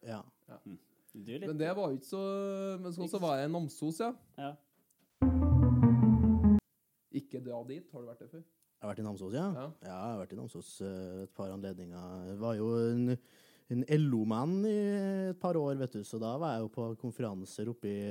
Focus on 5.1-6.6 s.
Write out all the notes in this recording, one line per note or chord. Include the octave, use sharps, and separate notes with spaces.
E2 C4
D4
B2
B3
B2 A#3
A3
E2
A3
G#3